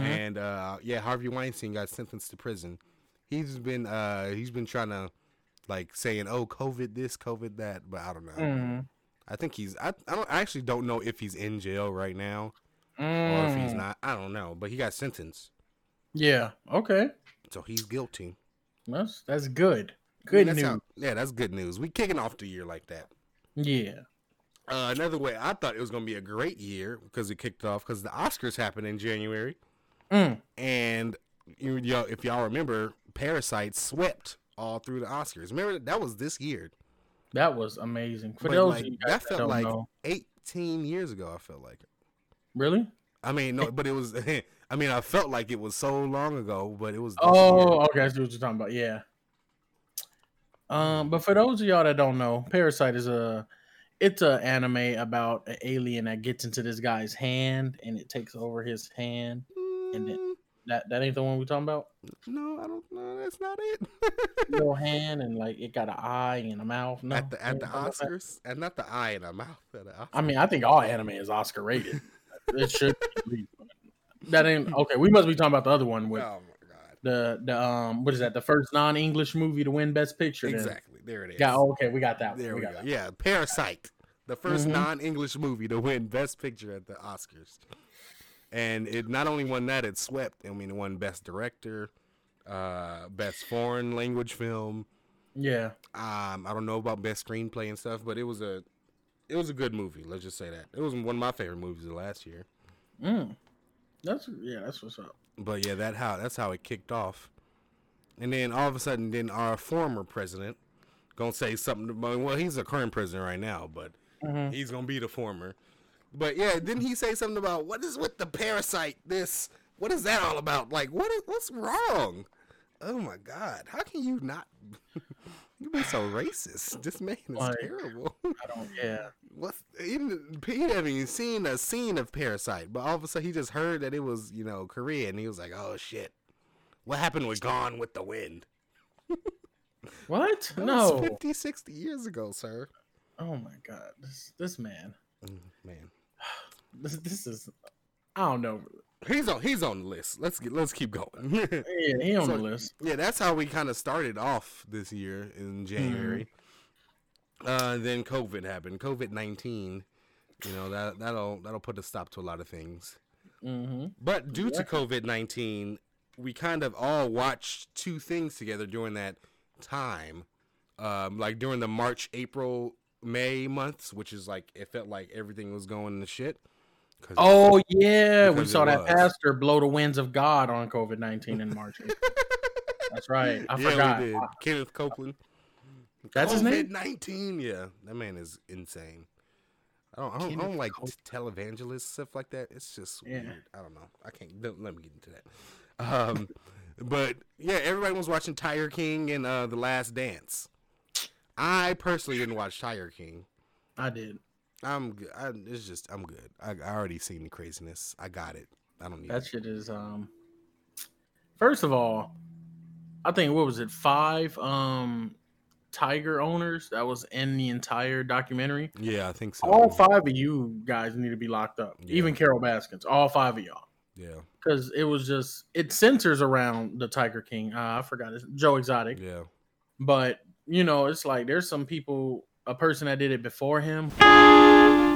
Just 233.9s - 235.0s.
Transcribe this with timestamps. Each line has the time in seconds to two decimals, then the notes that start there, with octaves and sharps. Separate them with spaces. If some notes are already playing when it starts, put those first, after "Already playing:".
234.01 D4 F4 G#4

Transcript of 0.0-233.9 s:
And uh, yeah, Harvey Weinstein got sentenced to prison. He's been uh, he's been trying to like saying, "Oh, COVID this, COVID that," but I don't know. Mm-hmm. I think he's. I I, don't, I actually don't know if he's in jail right now or if Mm. he's not. I don't know, but he got sentenced, Yeah. Okay. so he's guilty. That's that's good. Good That's news. how- yeah, that's good news. We kicking off the year like that. yeah. Uh, another way I thought it was going to be a great year because it kicked off because the Oscars happened in January, Mm. and you, y'all, if y'all remember, Parasite swept all through the Oscars. Remember that was this year, That was amazing. For but those like of you guys that felt like know, 18 years ago. I felt like really, I mean, no, but it was. I mean, I felt like it was so long ago, but it was. this year. Oh, okay. I see what you're talking about. Yeah. Um, but for those of y'all that don't know, Parasite is a it's an anime about an alien that gets into this guy's hand and it takes over his hand. and then- Mm, That that ain't the one we're talking about. no, I don't. No, that's not it. Little hand and like it got an eye and a mouth. No, at the at the ain't about that. Oscars, and not the eye in the mouth. The I mean, I think all anime is Oscar rated. it should be. That ain't okay. We must be talking about the other one with! The the um what is that? The first non English movie to win Best Picture. then. Exactly. There it is. Oh, okay. We got that. There we, got go. that. Yeah, Parasite, the 1st Mhm. non-English movie to win Best Picture at the Oscars, and it not only won that, it swept. I mean, it won Best Director, uh, Best Foreign Language Film. Yeah. Um, I don't know about Best Screenplay and stuff, but it was a, it was a good movie. Let's just say that it was one of my favorite movies of last year. Mm. That's yeah. That's what's up. But yeah, that how that's how it kicked off, and then all of a sudden, then our former president gonna say something. About, well, he's a current president right now, but Mhm. he's gonna be the former. But yeah, didn't he say something about what is with the parasite? This what is that all about? Like what is what's wrong? Oh my god, how can you not? you be so racist. This man is Like- terrible. I don't. Yeah. What's even? he even seen a scene of Parasite, but all of a sudden he just heard that it was you know Korea, and he was like, "Oh shit, what happened with Gone with the Wind?" What? No. 50, 60 years ago, sir. Oh my god. This this man. Mm, man, This this is. I don't know. He's on he's on the list. Let's get let's keep going. Yeah, he on So- the list. yeah, that's how we kind of started off this year in January. Uh, then COVID happened. COVID nineteen. You know that that'll that'll put a stop to a lot of things. Mm-hmm. But due to COVID 19, we kind of all watched two things together during that time. Um, like during the March, April, May months, which is like, it felt like everything was going to shit. Oh yeah, we saw that was. pastor blow the winds of God on COVID nineteen in March. That's right. I yeah, forgot. we did. Kenneth Copeland. That's his name. 19, yeah. That man is insane. I don't, I don't, I don't like televangelists, stuff like that. It's just Yeah. weird. I don't know. I can't, don't, let me get into that. Um, but yeah, everybody was watching Tiger King and uh, The Last Dance. I personally didn't watch Tiger King. I did. I'm good. I, it's just, I'm good. I, I already seen the craziness. I got it. I don't need That it. shit is um. First of all, I think what was it? Five um, tiger owners that was in the entire documentary. Yeah, I think so. All five of you guys need to be locked up. Yeah. Even Carol Baskins. All five of y'all. Yeah, Because it was just it centers around the Tiger King. Uh, I forgot his Joe Exotic. yeah. but you know it's like there's some people a person that did it before him